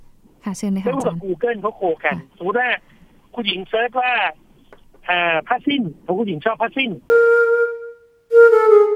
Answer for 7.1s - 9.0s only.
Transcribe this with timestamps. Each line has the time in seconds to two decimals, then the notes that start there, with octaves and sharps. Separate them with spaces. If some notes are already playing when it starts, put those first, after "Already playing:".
Already playing: A#4
8.32 A#4
8.51 A4
8.69 G#4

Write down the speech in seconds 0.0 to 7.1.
ค่ะเชิญเลยค่ะ Facebook กับ Google เขา co กัน สมมติว่า คุณหญิง search ว่า อ่าผ้าซิ่นถ้าคุณหญิงชอบผ้าซิ่น